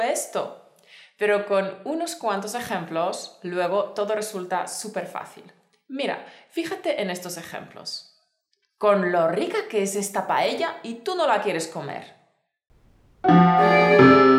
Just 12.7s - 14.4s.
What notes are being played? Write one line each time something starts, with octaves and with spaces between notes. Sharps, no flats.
F3 F#4
G#4 D5
C3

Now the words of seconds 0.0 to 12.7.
esto. Pero con unos cuantos ejemplos, luego todo resulta súper fácil. Mira, fíjate en estos ejemplos. Con lo rica que es esta paella y tú no la quieres comer.